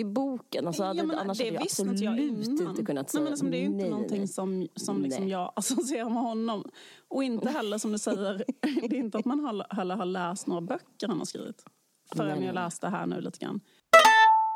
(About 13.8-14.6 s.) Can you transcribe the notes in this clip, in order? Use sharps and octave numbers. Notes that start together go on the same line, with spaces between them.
E5
D#5
A4